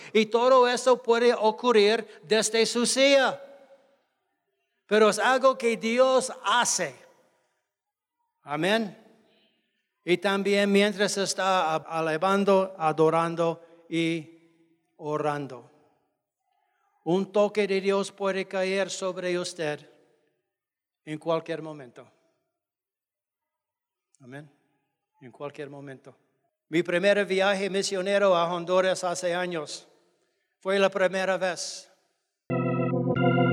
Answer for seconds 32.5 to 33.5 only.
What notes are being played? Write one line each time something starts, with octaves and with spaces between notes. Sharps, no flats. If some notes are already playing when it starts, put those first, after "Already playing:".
Already playing: C3 F3 B3 E5
C3 F3 B3 F5